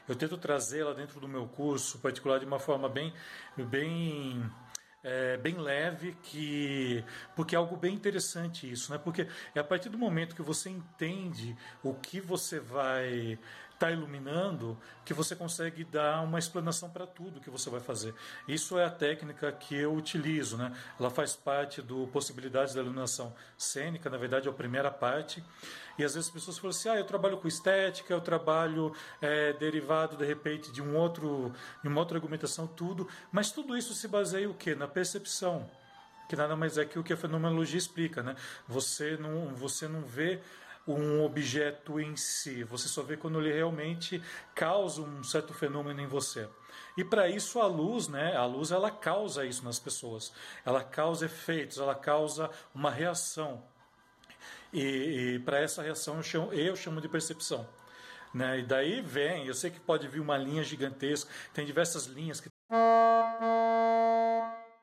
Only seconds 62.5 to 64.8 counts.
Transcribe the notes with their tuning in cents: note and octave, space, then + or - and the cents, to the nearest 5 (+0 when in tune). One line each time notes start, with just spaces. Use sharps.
A#3 -35
A#3 -40